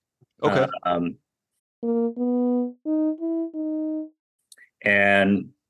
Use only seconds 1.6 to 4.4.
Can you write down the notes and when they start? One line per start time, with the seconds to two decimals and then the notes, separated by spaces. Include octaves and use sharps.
1.83 A#3
2.18 B3
2.86 D#4
3.20 E4
3.55 D#4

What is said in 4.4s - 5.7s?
and